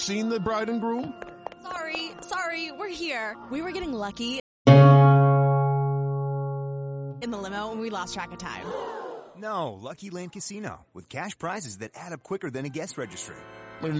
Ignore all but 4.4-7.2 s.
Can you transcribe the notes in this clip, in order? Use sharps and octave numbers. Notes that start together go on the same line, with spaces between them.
C#3 C#4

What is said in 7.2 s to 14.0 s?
in the limo and we lost track of time. No, Lucky Land Casino, with cash prizes that add up quicker than a guest registry. In